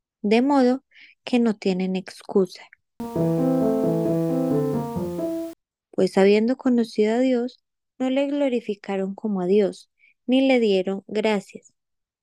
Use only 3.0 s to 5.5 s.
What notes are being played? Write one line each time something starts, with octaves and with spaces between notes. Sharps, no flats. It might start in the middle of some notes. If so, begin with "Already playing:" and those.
Already playing: A#3
E3
C4
A3
E3
E3
C4
D3
A#3
F3
E4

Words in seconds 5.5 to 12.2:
pues habiendo conocido a Dios, no le glorificaron como a Dios, ni le dieron gracias,